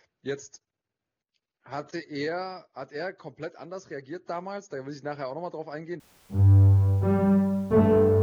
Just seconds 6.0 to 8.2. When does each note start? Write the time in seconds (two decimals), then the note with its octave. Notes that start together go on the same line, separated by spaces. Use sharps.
6.33 G2
7.02 G3
7.71 G2 A3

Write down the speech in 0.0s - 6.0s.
Jetzt hatte er, hat er komplett anders reagiert damals. Da will ich nachher auch nochmal drauf eingehen.